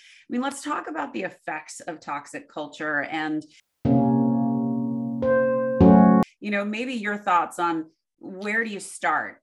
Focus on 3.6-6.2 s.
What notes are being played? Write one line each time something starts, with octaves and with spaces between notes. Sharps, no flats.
C3 A#3 C#4
C5
F#3 A3 C#4 F#4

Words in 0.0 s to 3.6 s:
I mean, let's talk about the effects of toxic culture and,